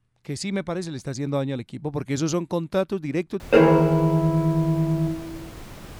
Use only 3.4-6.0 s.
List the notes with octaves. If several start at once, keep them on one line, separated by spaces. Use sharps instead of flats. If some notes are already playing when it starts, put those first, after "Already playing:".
D#3 E3 E4 G#4 A#4 C5